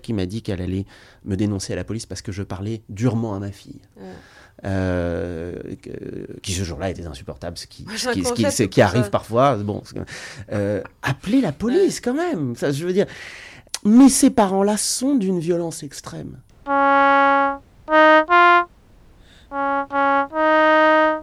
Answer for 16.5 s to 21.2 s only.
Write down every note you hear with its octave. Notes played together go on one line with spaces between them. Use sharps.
C#4
D#4
F4
C#4
C#4
D#4